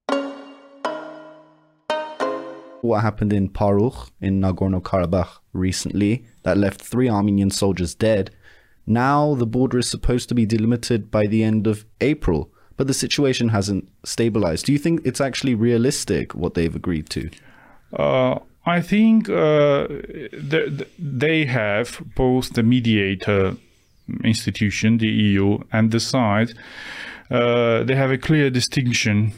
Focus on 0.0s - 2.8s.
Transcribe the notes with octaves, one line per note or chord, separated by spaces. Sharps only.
C#4 C#5
D#3 E5 B5
D#4
C#3 E4 C5